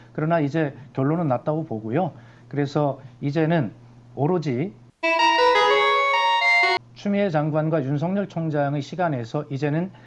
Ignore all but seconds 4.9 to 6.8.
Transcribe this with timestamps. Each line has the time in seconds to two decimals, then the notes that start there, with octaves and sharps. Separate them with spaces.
5.03 E4
5.19 A#5
5.38 B4
5.55 G#4
5.71 C#5
6.13 A#5
6.41 F5
6.63 F#4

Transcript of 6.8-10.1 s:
추미애 장관과 윤석열 총장의 시간에서 이제는